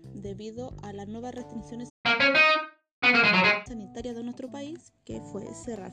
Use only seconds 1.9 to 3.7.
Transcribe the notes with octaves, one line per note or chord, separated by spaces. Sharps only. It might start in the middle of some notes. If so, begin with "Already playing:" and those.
A#3
C#4
D#4
B3
A#3
G#3
F#3
G#3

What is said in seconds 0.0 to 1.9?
debido a las nuevas restricciones